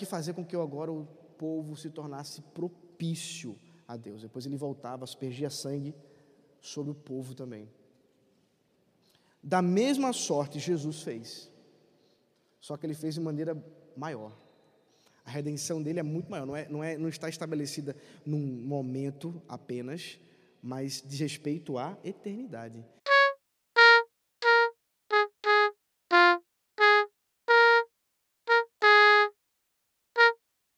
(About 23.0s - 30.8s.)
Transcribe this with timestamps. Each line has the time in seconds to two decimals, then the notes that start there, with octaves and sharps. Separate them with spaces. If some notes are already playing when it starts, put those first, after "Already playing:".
23.09 C#5
23.77 A#4
24.45 A#4
25.12 G#4
25.46 G#4
26.12 F4
26.80 G#4
27.49 A#4
28.49 A#4
28.83 G#4
30.18 A#4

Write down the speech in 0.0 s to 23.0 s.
que fazia com que agora o povo se tornasse propício a Deus. Depois ele voltava, aspergia sangue sobre o povo também. Da mesma sorte Jesus fez. Só que ele fez de maneira maior. A redenção dele é muito maior, não, é, não, é, não está estabelecida num momento apenas, mas diz respeito à eternidade.